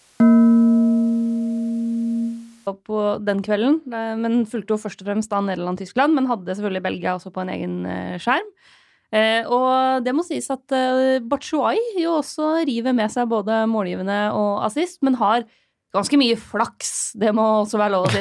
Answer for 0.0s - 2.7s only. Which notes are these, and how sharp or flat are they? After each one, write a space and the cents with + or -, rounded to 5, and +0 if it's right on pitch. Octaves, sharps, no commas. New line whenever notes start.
A#3 -15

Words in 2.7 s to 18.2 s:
på den kvelden, eh, men fulgte jo først og fremst da Nederland-Tyskland, men hadde selvfølgelig Belgia også på en egen eh, skjerm. Eh, og det må sies at eh, Batshuay jo også river med seg både målgivende og assist, men har ganske mye flaks. Det må også være lov å si.